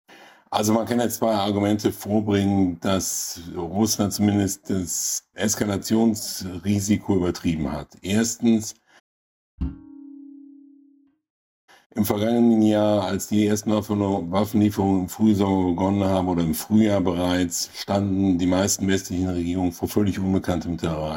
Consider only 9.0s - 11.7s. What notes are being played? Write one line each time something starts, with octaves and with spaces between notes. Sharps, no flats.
C#4 D#4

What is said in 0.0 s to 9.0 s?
Also man kann jetzt zwei Argumente vorbringen, dass Russland zumindest das Eskalationsrisiko übertrieben hat. Erstens,